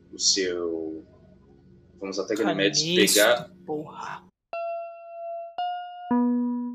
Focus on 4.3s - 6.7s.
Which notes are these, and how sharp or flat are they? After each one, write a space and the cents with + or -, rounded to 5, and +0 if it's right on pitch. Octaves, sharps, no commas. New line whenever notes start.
E5 +45
F5 +35
B3 -25